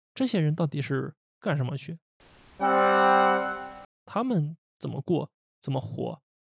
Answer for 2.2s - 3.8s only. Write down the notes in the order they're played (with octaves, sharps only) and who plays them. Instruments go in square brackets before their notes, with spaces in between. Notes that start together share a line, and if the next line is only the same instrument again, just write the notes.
[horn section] G3 C4 F#5